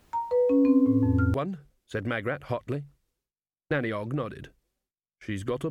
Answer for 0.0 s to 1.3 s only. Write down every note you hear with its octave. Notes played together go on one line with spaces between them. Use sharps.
A#5
B4
C#4
C4
A2
F2
F6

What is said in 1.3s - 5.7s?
one, said Magrat hotly. Nanny Ogg nodded. She's got a